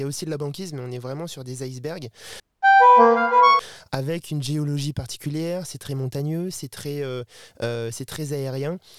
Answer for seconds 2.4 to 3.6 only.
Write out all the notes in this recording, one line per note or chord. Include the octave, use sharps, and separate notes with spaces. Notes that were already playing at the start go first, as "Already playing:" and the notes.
G5
B4
A#3
F5
B4
C#6